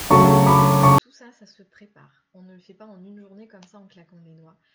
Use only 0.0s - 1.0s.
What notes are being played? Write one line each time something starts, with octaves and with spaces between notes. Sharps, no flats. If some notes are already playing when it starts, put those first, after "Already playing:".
C#3 F#3 A3 A5 C#6
B5 D6
C#3 A5 C#6